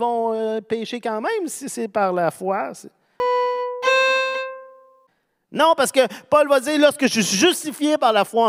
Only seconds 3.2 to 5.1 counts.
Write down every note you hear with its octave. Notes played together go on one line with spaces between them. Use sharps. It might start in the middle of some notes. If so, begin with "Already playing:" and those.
Already playing: B4
C5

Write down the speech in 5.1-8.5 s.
Non, parce que Paul va dire, lorsque je suis justifié par la foi